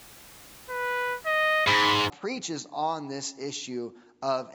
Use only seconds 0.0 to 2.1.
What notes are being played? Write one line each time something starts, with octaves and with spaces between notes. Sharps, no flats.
B4
D#5
G#2 B5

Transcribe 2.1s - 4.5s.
preaches on this issue of